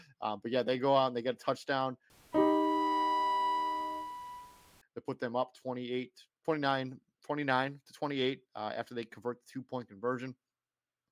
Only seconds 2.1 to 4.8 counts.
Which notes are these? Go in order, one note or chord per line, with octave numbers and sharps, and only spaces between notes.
D#4 G4 B5